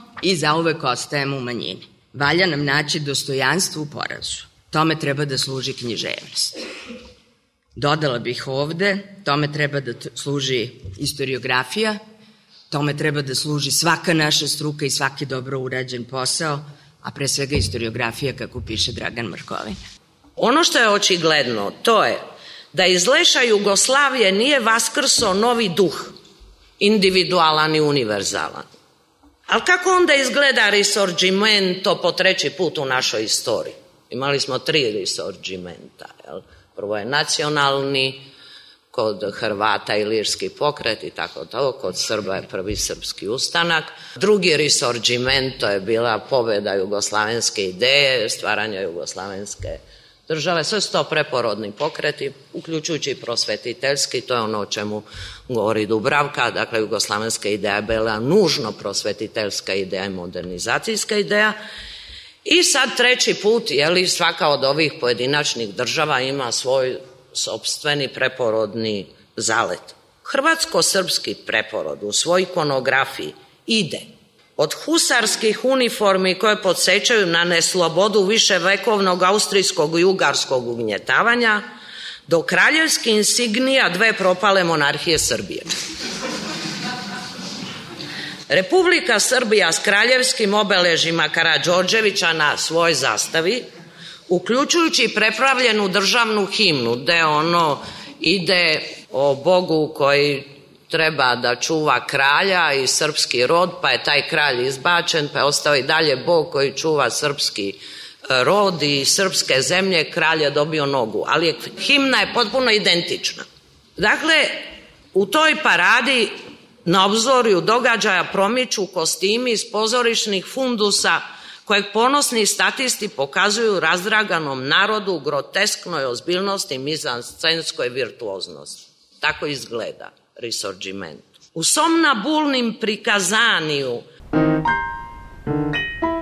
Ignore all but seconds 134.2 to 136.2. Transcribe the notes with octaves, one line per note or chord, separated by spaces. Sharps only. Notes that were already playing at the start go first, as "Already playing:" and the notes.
D#3 E3 C4 D#4
A#5 C6 G6 C7
D3 D#3
A#6 D#7 F#7
E4 B5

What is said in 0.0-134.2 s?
i zauvek ostajemo u manjini. Valja nam naći dostojanstvo u porazu. Tome treba da služi književnost. Dodala bih ovde, tome treba da služi istoriografija, tome treba da služi svaka naša struka i svaki dobro urađen posao, a pre svega istoriografija kako piše Dragan Markovin. Ono što je očigledno, to je da iz leša Jugoslavije nije vaskrso novi duh, individualan i univerzalan. Ali kako onda izgleda risorgimento po treći put u našoj istoriji? Imali smo tri risorgimenta. Jel? Prvo je nacionalni, kod Hrvata i lirski pokret i tako to, kod Srba je prvi srpski ustanak. Drugi risorgimento je bila pobeda jugoslavenske ideje, stvaranja jugoslavenske države. Sve su to preporodni pokreti, uključujući i prosvetiteljski, to je ono o čemu govori Dubravka, dakle jugoslavenska ideja je bila nužno prosvetiteljska ideja i modernizacijska ideja. I sad treći put, je li svaka od ovih pojedinačnih država ima svoj sobstveni preporodni zalet. Hrvatsko-srpski preporod u svoj ikonografiji ide od husarskih uniformi koje podsjećaju na neslobodu viševekovnog austrijskog i ugarskog ugnjetavanja, do kraljevski insignija dve propale monarhije Srbije. Republika Srbija s kraljevskim obeležima Karadžorđevića na svoj zastavi, uključujući prepravljenu državnu himnu, gde ono ide o Bogu koji treba da čuva kralja i srpski rod, pa je taj kralj izbačen, pa je ostao i dalje Bog koji čuva srpski e, rod i srpske zemlje, kralj je dobio nogu, ali himna je potpuno identična. Dakle, U toj paradi na obzorju događaja promiču kostimi iz pozorišnih fundusa kojeg ponosni statisti pokazuju razdraganom narodu u grotesknoj ozbiljnosti i mizanscenskoj virtuoznosti. Tako izgleda Risorgiment. U somnabulnim prikazaniju